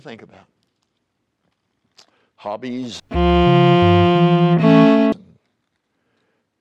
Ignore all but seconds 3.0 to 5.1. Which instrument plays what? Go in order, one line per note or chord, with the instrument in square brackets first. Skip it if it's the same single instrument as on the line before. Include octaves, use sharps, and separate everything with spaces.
[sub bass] C#2 [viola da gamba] F3
[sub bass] C#3
G2
E3
[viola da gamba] A3 C#4